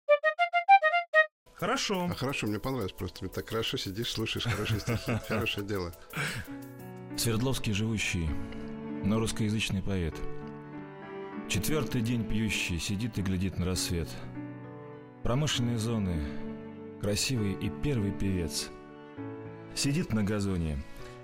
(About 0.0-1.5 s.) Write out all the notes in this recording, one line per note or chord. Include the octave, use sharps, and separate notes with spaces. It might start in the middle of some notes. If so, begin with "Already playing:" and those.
D5
D#5
F5
F5
G5
D#5
F5
D#5